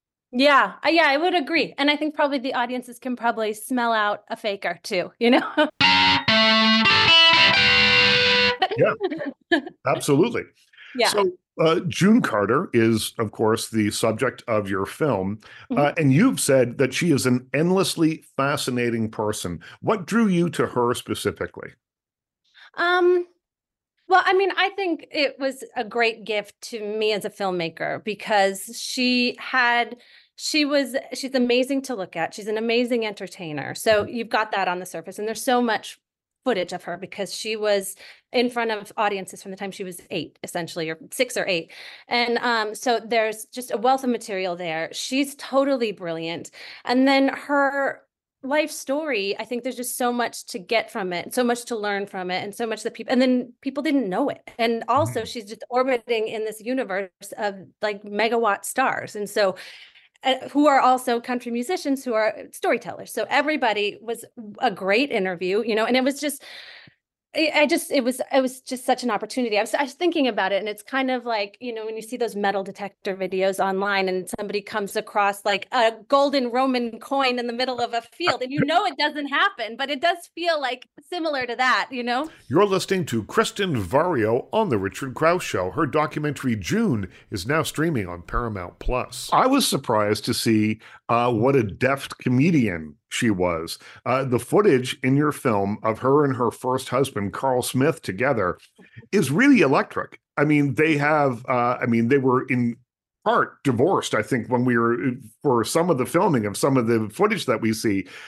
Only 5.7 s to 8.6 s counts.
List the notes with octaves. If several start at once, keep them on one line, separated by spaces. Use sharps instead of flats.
C#4 A#5
A3
G4 A4
E4
G3 E4
B4 G5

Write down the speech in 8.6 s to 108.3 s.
Yeah. Absolutely. Yeah. So, uh, June Carter is, of course, the subject of your film. Mm-hmm. Uh, and you've said that she is an endlessly fascinating person. What drew you to her specifically? Um, well, I mean, I think it was a great gift to me as a filmmaker because she had she was she's amazing to look at. She's an amazing entertainer. So you've got that on the surface and there's so much footage of her because she was in front of audiences from the time she was eight essentially or six or eight. And um, so there's just a wealth of material there. She's totally brilliant. And then her life story i think there's just so much to get from it so much to learn from it and so much that people and then people didn't know it. And also she's just orbiting in this universe of like megawatt stars. And so uh, who are also country musicians who are storytellers. So everybody was a great interview you know and it was just I I just it was it was just such an opportunity. I was I was thinking about it and it's kind of like, you know, when you see those metal detector videos online and somebody comes across like a golden Roman coin in the middle of a field and you know it doesn't happen, but it does feel like similar to that, you know? You're listening to Kristen Vaurio on The Richard Crouse Show. Her documentary, June, is now streaming on Paramount Plus. I was surprised to see uh, what a deft comedian she was. Uh, the footage in your film of her and her first husband, Carl Smith, together is really electric. I mean, they have, uh, I mean, they were in part divorced, I think, when we were for some of the filming of some of the footage that we see.